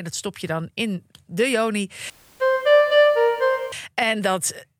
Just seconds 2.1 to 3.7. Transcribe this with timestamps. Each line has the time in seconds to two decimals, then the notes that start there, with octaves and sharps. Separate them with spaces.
2.41 C5
2.66 D5
2.91 D5
3.16 A#4
3.41 C5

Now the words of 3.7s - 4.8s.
En dat